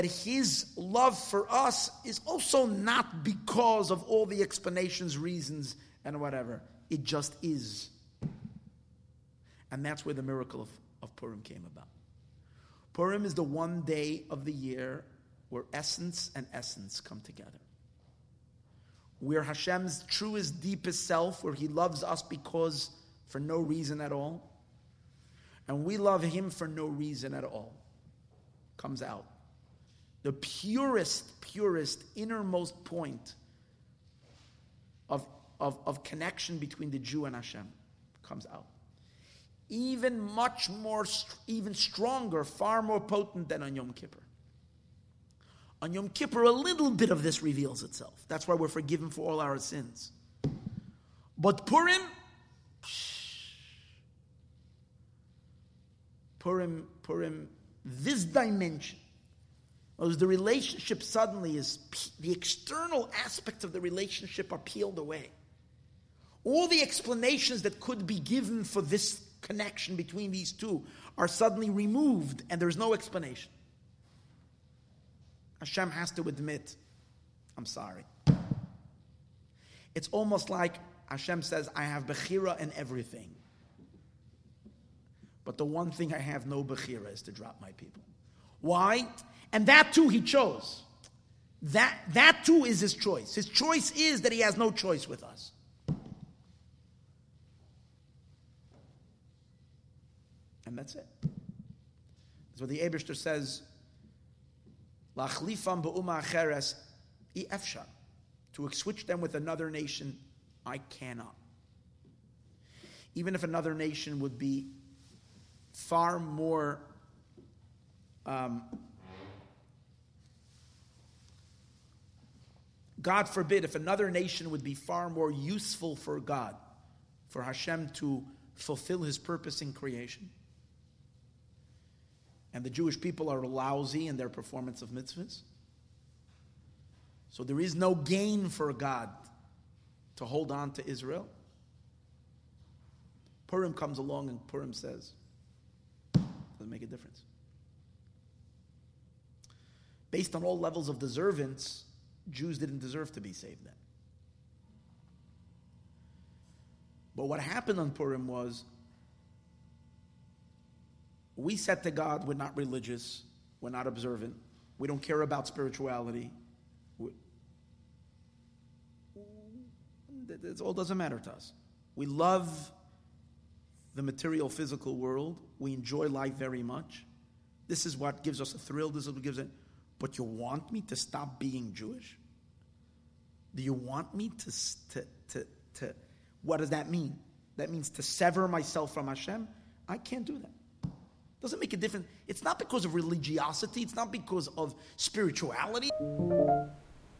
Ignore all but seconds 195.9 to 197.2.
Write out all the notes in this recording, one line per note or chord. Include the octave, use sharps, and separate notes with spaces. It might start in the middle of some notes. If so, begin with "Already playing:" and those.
Already playing: D#5
D3
F3
D5
D3 D#5
F5